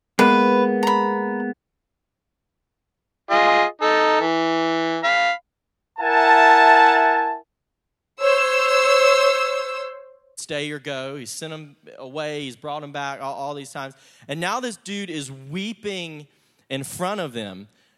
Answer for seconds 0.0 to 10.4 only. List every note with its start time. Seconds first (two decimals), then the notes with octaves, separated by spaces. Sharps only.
0.19 G#3 A#3 B3 B4
0.83 A#5 B5
3.31 F4 G#4 D#5
3.82 D#4 A4
4.21 E3
5.04 F5 B5
5.99 E4 A#4 E5 F#5 G#5 A5
8.20 C5 C#5 E6